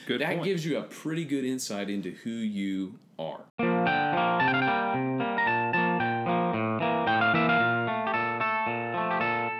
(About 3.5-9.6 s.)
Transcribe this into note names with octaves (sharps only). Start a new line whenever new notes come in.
F3 A#3
D3 G5
F3 A#3
C3 A5
G5
F5
G5
G3 A#3
C3
G3 A#3
A#5
A#2 A5
F3 A#3 A5
A#2 G5
F3 A#3
A2
E3 A#3
A2 G5
F5
E3 A#3 E5
F5
A#2
A3
G4
A#2 A4
A3 A4
A#2
F3 A3
G4
A#2 A4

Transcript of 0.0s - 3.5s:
Good that point. gives you a pretty good insight into who you are.